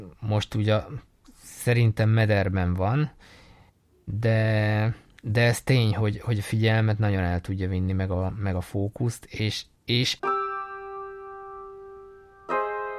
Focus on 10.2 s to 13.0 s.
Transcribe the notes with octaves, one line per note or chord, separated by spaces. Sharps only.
G4 D6 E6
G#4 C5 D#5 E5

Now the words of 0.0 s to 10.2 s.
most ugye szerintem mederben van, de, de ez tény, hogy, hogy a figyelmet nagyon el tudja vinni, meg a, meg a fókuszt, és, és